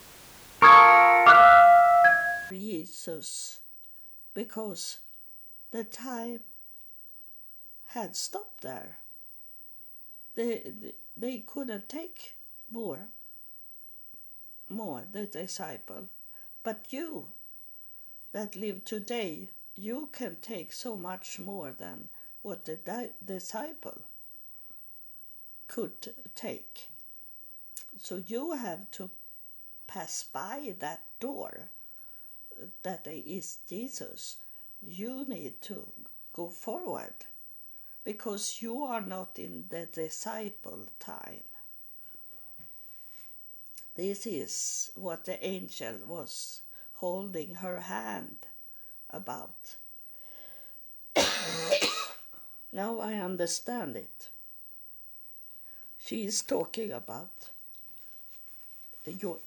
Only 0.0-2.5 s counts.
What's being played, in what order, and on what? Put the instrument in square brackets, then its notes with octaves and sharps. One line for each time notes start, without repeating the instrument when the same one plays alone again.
[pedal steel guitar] F4 A4 A#4 [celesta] C#6 D#6 G#6
[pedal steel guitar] E5 F5 [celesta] D6 F#6
[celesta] G#6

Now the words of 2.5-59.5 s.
Jesus, because the time had stopped there. They, they couldn't take more, more the disciple. But you that live today, you can take so much more than what the di- disciple could take. So you have to pass by that door that is Jesus. You need to go forward because you are not in the disciple time. This is what the angel was holding her hand about. now I understand it. She is talking about you,